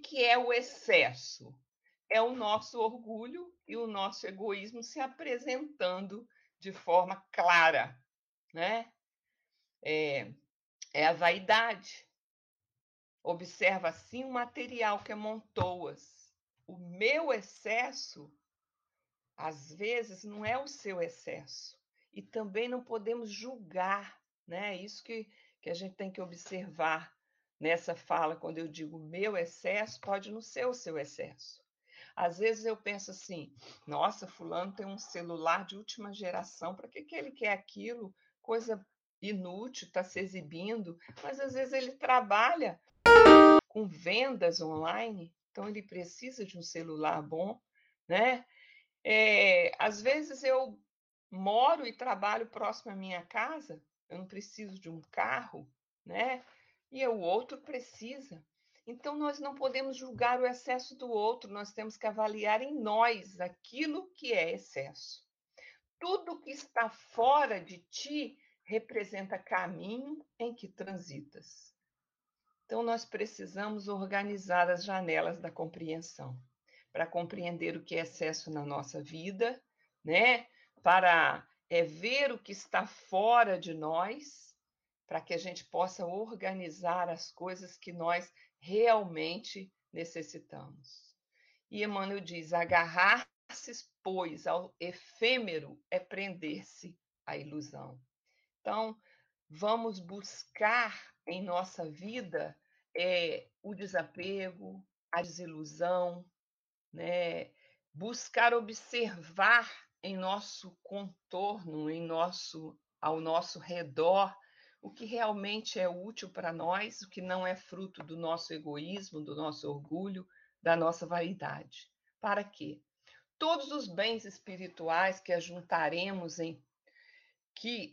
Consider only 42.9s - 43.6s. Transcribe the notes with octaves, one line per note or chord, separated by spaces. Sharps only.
A#4
A4
D#4 G4